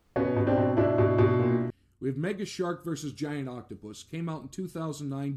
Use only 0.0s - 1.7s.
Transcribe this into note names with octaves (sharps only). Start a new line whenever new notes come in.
B2 B3 C#4
B2
C4 D4
B2
B2 D4 E4
B2
B2
A#2